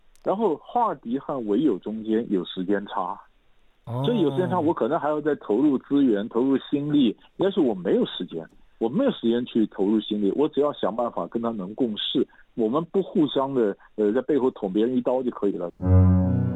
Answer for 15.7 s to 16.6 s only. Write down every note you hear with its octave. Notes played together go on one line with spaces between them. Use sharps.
F#2
B2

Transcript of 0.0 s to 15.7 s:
然后化敌和唯友中间有时间差，所以有时间差，我可能还要再投入资源、投入心力。但是我没有时间，我没有时间去投入心力，我只要想办法跟他能共事，我们不互相的呃在背后捅别人一刀就可以了。